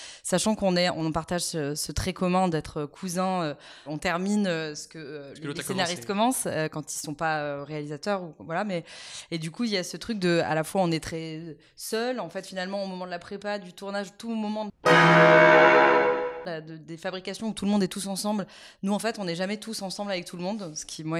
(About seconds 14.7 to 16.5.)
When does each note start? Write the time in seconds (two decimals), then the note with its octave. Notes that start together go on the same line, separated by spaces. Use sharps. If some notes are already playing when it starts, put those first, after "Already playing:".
14.86 C#2 E3 B4 D#5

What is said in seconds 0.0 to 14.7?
Sachant qu'on est, on partage ce, ce trait commun d'être cousins. euh, on termine ce que, euh, que les, scénaristes commencent quand ils sont pas réalisateurs ou voilà. Mais et du coup, il y a ce truc de, à la fois, on est très seul, en fait, finalement, au moment de la prépa, du tournage, tout au moment de